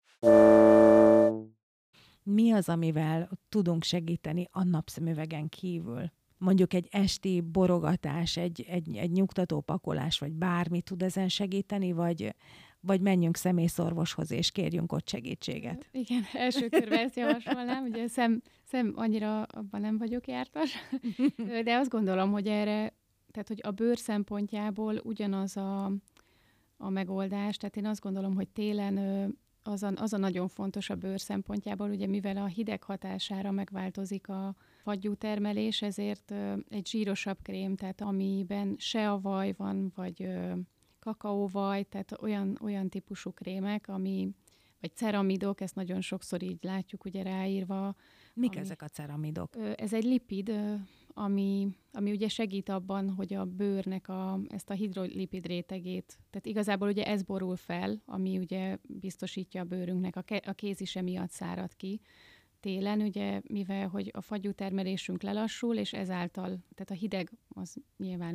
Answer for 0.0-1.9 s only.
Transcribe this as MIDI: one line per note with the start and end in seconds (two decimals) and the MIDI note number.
0.24 1.49 45
0.24 1.28 74